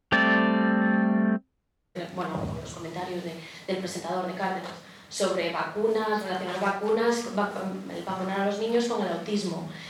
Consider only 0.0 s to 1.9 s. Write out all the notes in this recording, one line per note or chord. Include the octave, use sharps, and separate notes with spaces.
G3 A3 C4 D5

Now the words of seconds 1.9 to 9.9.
bueno, los comentarios del presentador de Cárdenas sobre vacunas, relacionar vacunas, vacunar a los niños con el autismo,